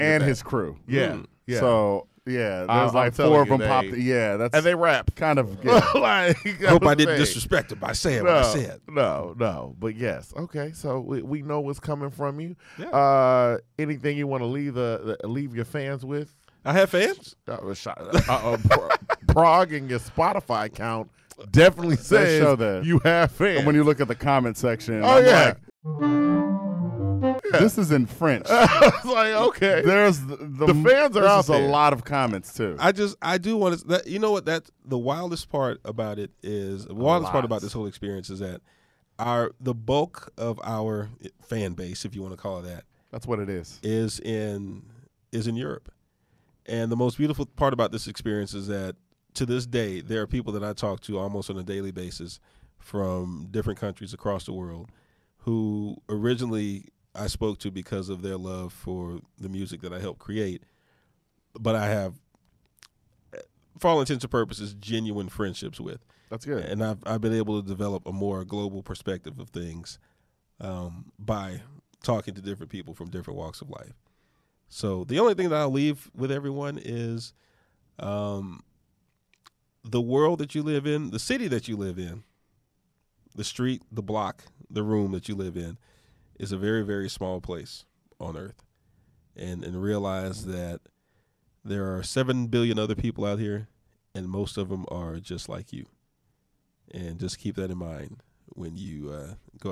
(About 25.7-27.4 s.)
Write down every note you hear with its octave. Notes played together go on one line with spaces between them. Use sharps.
D#3
D3
C3 D4
F3
G3
G3
F3
A#2
G2
C4